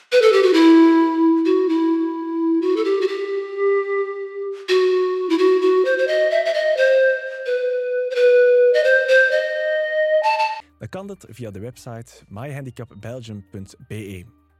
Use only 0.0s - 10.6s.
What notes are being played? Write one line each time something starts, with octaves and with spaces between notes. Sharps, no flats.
B4
A4
G4
F#4
E4
F#4
E4
F#4
A4
G4
F#4
G4
F#4
E4
F#4
F#4
C5
C5
D#5
E5
E5
D#5
C5
B4
C5
B4
D#5
C5
C5
D#5
A5
A5